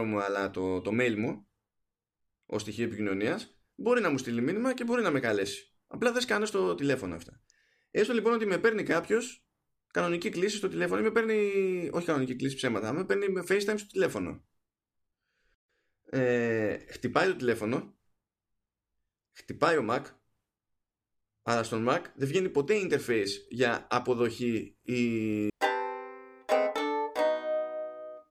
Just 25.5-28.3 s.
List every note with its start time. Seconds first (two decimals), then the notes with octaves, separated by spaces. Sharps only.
25.61 C4 G4 B4 A5
26.49 G#3 A3 B3 C4
26.76 D4 A4
27.15 B2 B3 D#4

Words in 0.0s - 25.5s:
μου αλλά το, το mail μου ως στοιχείο επικοινωνίας, μπορεί να μου στείλει μήνυμα και μπορεί να με καλέσει. Απλά δεν σκάνω στο τηλέφωνο αυτά. Έστω λοιπόν ότι με παίρνει κάποιος κανονική κλίση στο τηλέφωνο ή με παίρνει. Όχι κανονική κλίση ψέματα, με παίρνει με FaceTime στο τηλέφωνο. Ε, χτυπάει το τηλέφωνο, χτυπάει ο Mac, αλλά στον Mac δεν βγαίνει ποτέ interface για αποδοχή ή